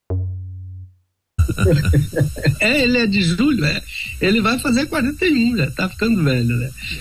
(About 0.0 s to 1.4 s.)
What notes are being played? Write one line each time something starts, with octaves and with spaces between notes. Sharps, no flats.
F#2